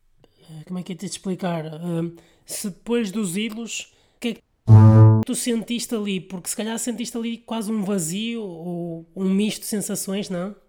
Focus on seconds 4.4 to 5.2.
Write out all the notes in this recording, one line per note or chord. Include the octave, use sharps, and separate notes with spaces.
A2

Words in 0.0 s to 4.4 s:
como é que é te explicar, uh, se depois dos ídolos o que é que